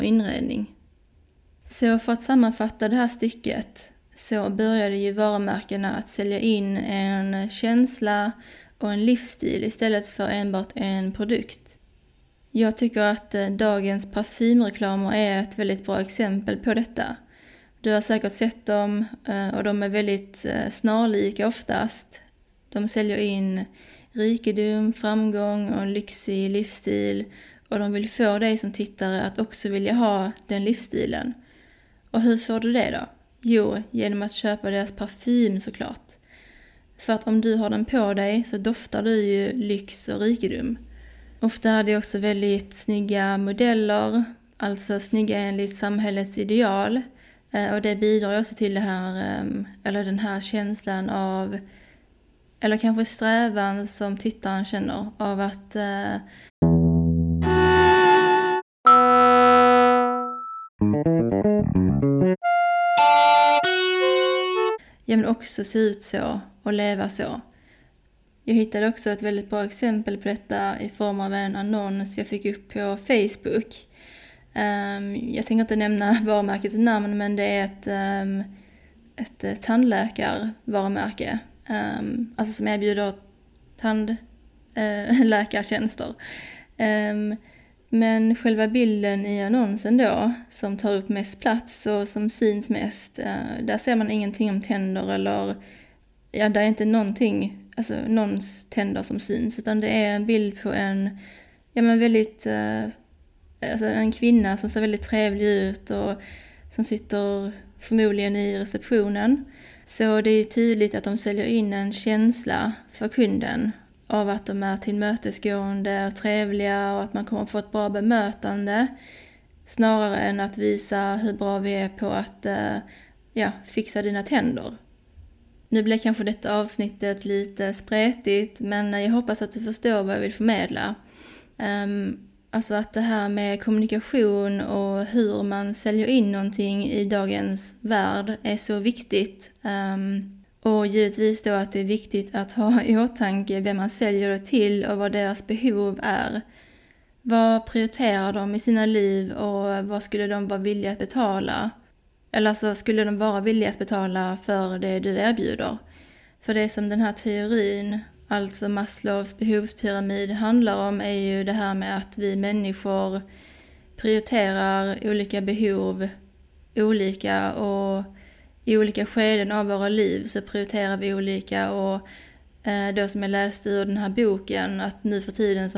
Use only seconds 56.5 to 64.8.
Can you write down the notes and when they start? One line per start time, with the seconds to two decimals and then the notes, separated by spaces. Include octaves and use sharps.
56.62 E2
57.47 F#4 A5
58.87 B3 E6
60.81 G#2
60.93 D3
61.06 E3
61.19 A#2
61.32 G2
61.44 G#3
61.59 D#1
61.75 F#2
61.88 C#2
62.02 C#3
62.21 F#3
62.44 F5
62.98 D5 A5
63.64 F#4
64.01 C5
64.55 A4